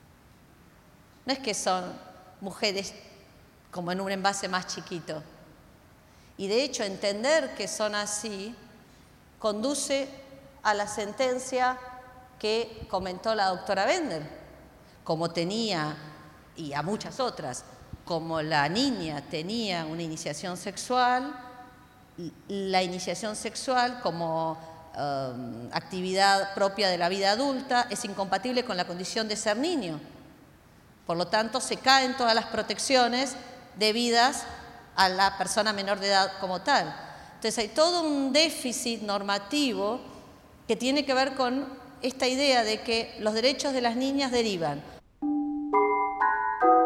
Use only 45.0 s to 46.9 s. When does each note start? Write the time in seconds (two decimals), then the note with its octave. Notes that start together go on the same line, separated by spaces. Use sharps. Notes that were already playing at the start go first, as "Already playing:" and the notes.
45.22 D4
45.73 G#4 G5 B5 D6 C7
46.20 A5 B5 C6 F#6 G#6 A#6
46.60 E4 F#4 B4 F#5 D#6 G6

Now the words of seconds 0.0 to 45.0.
No es que son mujeres como en un envase más chiquito. Y de hecho entender que son así conduce a la sentencia que comentó la doctora Bender, como tenía, y a muchas otras, como la niña tenía una iniciación sexual, la iniciación sexual como um, actividad propia de la vida adulta es incompatible con la condición de ser niño. Por lo tanto, se caen todas las protecciones debidas a la persona menor de edad como tal. Entonces hay todo un déficit normativo que tiene que ver con esta idea de que los derechos de las niñas derivan